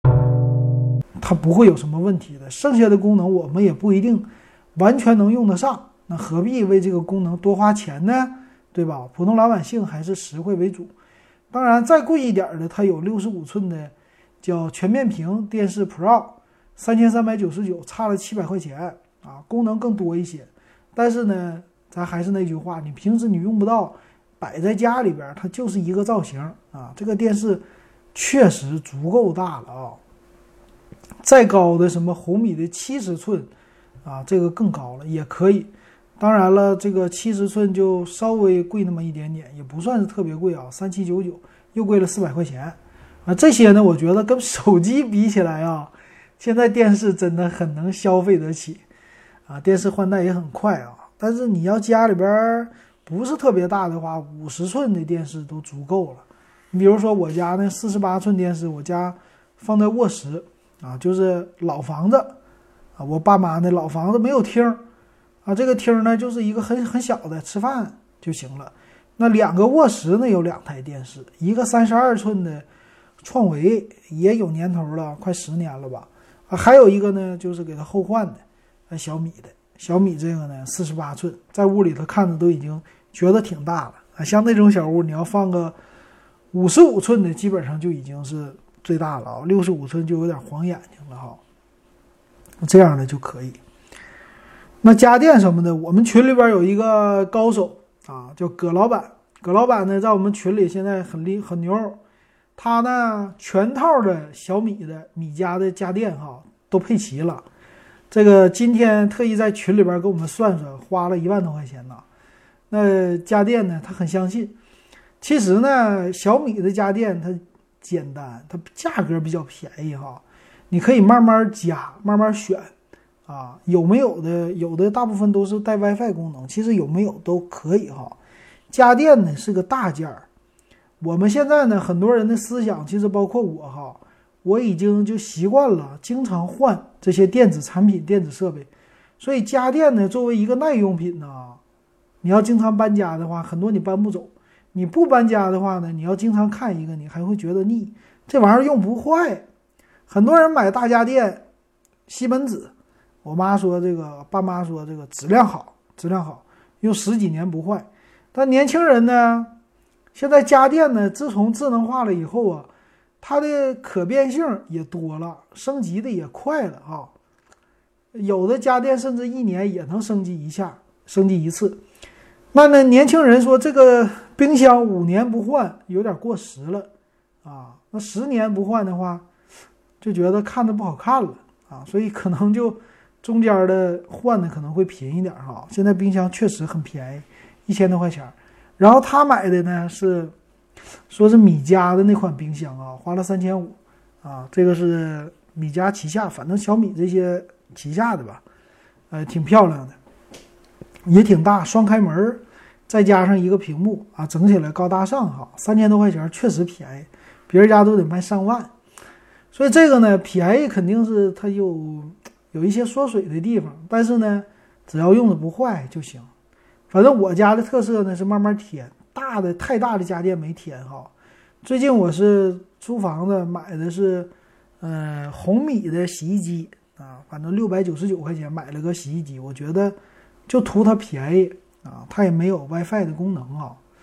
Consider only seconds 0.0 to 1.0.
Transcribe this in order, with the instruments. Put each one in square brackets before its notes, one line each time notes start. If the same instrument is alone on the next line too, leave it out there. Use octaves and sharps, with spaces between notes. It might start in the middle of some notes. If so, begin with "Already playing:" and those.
[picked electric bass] B2 D3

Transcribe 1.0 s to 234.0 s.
它不会有什么问题的，剩下的功能我们也不一定完全能用得上，那何必为这个功能多花钱呢？对吧？普通老百姓还是实惠为主。当然，再贵一点的，它有六十五寸的 叫全面屏电视 Pro。三千三百九十九，差了七百块钱啊，功能更多一些，但是呢，咱还是那句话，你平时你用不到，摆在家里边，它就是一个造型啊。这个电视确实足够大了啊，再高的什么红米的七十寸啊，这个更高了也可以。当然了，这个七十寸就稍微贵那么一点点，也不算是特别贵啊，三七九九，又贵了四百块钱啊。这些呢，我觉得跟手机比起来啊。现在电视真的很能消费得起，啊，电视换代也很快啊。但是你要家里边不是特别大的话，五十寸的电视都足够了。你比如说我家那四十八寸电视，我家放在卧室啊，就是老房子啊，我爸妈那老房子没有厅啊，这个厅呢就是一个很很小的吃饭就行了。那两个卧室呢有两台电视，一个三十二寸的创维也有年头了，快十年了吧。啊，还有一个呢，就是给他后换的，啊，小米的，小米这个呢，四十八寸，在屋里头看着都已经觉得挺大了啊。像那种小屋，你要放个五十五寸的，基本上就已经是最大了啊。六十五寸就有点晃眼睛了哈。这样的就可以。那家电什么的，我们群里边有一个高手啊，叫葛老板。葛老板呢，在我们群里现在很厉很牛。他呢，全套的小米的米家的家电哈都配齐了。这个今天特意在群里边给我们算算，花了一万多块钱呢。那家电呢，他很相信。其实呢，小米的家电它简单，它价格比较便宜哈。你可以慢慢加，慢慢选啊。有没有的？有的大部分都是带 WiFi 功能，其实有没有都可以哈。家电呢是个大件儿。我们现在呢，很多人的思想，其实包括我哈，我已经就习惯了经常换这些电子产品、电子设备。所以家电呢，作为一个耐用品呢，你要经常搬家的话，很多你搬不走；你不搬家的话呢，你要经常看一个，你还会觉得腻。这玩意儿用不坏。很多人买大家电，西门子，我妈说这个，爸妈说这个质量好，质量好，用十几年不坏。但年轻人呢？现在家电呢，自从智能化了以后啊，它的可变性也多了，升级的也快了啊。有的家电甚至一年也能升级一下，升级一次。那呢，年轻人说这个冰箱五年不换有点过时了啊。那十年不换的话，就觉得看着不好看了啊。所以可能就中间的换的可能会便宜点哈。现在冰箱确实很便宜，一千多块钱。然后他买的呢是，说是米家的那款冰箱啊，花了三千五，啊，这个是米家旗下，反正小米这些旗下的吧，呃，挺漂亮的，也挺大，双开门，再加上一个屏幕啊，整起来高大上哈，三千多块钱确实便宜，别人家都得卖上万，所以这个呢便宜肯定是它有有一些缩水的地方，但是呢，只要用的不坏就行。反正我家的特色呢是慢慢添，大的太大的家电没添哈。最近我是租房子买的是，呃，红米的洗衣机啊，反正六百九十九块钱买了个洗衣机，我觉得 就图它便宜啊，它也没有 WiFi 的功能啊，